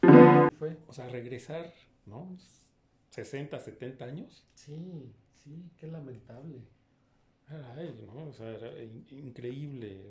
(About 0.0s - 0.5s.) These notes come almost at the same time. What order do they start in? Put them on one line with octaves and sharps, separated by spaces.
F3 D3 B3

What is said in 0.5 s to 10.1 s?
fue. O sea, regresar, ¿no? 60, 70 años. Sí, sí, qué lamentable. Ay, ¿no? O sea, era in- increíble.